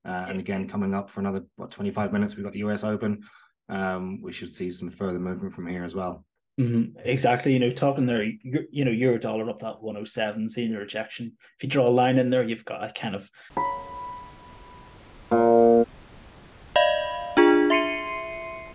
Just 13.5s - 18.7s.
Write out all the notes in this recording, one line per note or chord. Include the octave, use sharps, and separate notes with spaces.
B5
A#2
D5 D#5 F5 B5
D4 F4 G#4
E5 C6 C7 C#7 D#7